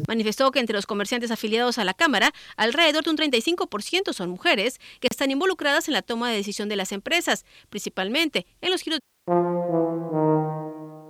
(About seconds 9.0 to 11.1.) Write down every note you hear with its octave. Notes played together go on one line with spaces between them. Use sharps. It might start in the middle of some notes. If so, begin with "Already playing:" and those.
F3
E3
D#3